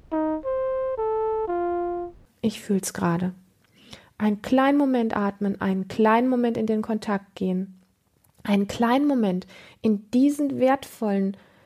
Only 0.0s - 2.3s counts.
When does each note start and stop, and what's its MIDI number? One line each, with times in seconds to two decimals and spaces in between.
0.12 0.38 63
0.45 0.94 72
0.98 1.46 69
1.48 2.08 65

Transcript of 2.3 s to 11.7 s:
ich fühl's gerade. Einen kleinen Moment atmen, einen kleinen Moment in den Kontakt gehen, einen kleinen Moment in diesen wertvollen